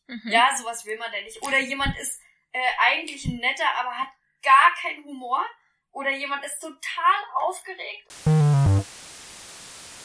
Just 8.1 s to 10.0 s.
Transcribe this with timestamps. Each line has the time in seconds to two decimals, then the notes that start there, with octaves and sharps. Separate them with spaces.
8.26 D#3
8.41 D3
8.53 C#3
8.66 G2